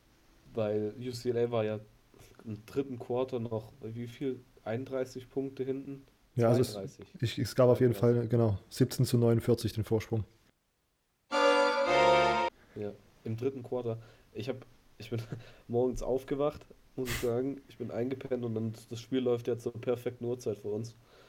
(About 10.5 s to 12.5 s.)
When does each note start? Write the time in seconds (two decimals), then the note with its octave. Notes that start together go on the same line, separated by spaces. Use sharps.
11.32 B3 D4 B4 C#5 D6 F6
11.86 D2 F4 A4 A#4 C5 D#6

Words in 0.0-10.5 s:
weil UCLA war ja im dritten Quarter noch, wie viel? 31 Punkte hinten? Ja, also es, ich, es gab auf jeden Fall, genau, 17 zu 49 den Vorsprung.